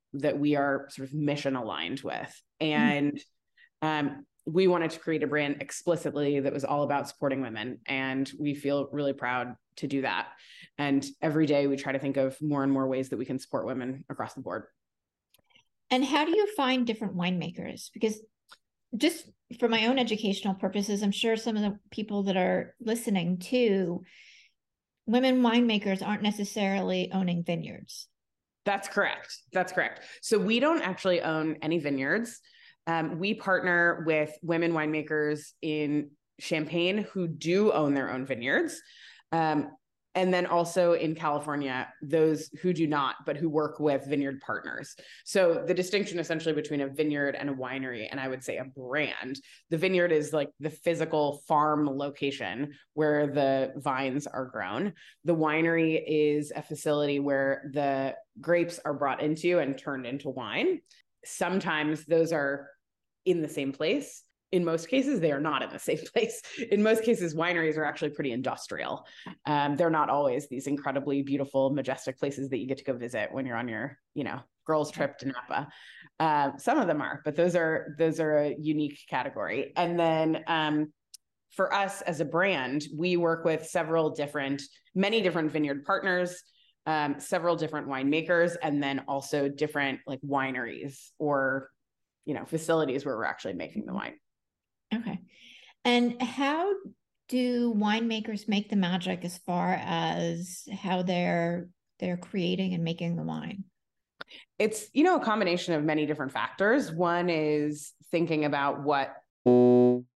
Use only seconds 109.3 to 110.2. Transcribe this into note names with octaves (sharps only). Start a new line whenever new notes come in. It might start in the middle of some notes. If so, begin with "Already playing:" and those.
B2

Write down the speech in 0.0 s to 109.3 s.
that we are sort of mission aligned with and um, we wanted to create a brand explicitly that was all about supporting women. And we feel really proud to do that. And every day we try to think of more and more ways that we can support women across the board. And how do you find different winemakers? Because just for my own educational purposes, I'm sure some of the people that are listening to women winemakers aren't necessarily owning vineyards. That's correct. That's correct. So we don't actually own any vineyards. Um, we partner with women winemakers in Champagne who do own their own vineyards. Um, and then also in California, those who do not, but who work with vineyard partners. So the distinction essentially between a vineyard and a winery, and I would say a brand, the vineyard is like the physical farm location where the vines are grown. The winery is a facility where the grapes are brought into and turned into wine. Sometimes those are in the same place. In most cases, they are not in the same place. In most cases, wineries are actually pretty industrial. Um, they're not always these incredibly beautiful, majestic places that you get to go visit when you're on your, you know, girls' trip to Napa. Uh, some of them are, but those are those are a unique category. And then um, for us as a brand, we work with several different, many different vineyard partners um, several different winemakers and then also different like wineries or you know facilities where we're actually making the wine okay and how do winemakers make the magic as far as how they're they're creating and making the wine it's you know a combination of many different factors one is thinking about what